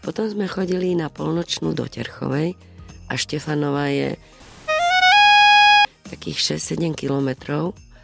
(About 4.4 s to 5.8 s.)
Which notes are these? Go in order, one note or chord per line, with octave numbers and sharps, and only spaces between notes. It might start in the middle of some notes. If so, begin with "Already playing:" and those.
D#5
F5
F#5
F#5
G#5